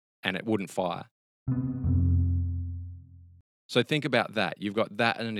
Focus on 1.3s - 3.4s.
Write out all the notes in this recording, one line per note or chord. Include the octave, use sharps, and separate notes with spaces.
C3 B3
F2 C3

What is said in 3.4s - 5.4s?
So think about that. You've got that